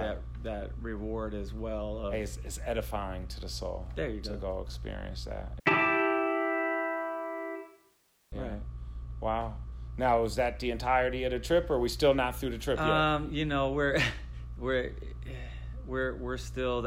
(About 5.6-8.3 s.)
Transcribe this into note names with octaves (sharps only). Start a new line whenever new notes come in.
E4 G4 A5 D6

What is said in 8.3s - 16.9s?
Yeah. Right. Wow. Now, is that the entirety of the trip, or are we still not through the trip yet? um, you know, we're we're we're we're still.